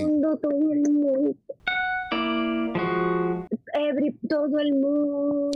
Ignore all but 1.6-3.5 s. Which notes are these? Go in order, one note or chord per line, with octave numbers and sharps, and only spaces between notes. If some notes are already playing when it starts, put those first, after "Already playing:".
F#5
A#3 E4 D5
F3 G#3 F#4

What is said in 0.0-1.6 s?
mundo, todo el mundo,